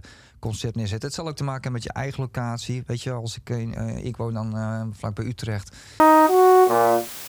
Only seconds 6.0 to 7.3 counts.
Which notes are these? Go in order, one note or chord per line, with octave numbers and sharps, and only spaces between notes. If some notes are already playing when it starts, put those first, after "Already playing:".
Already playing: D#4
F#4
A#2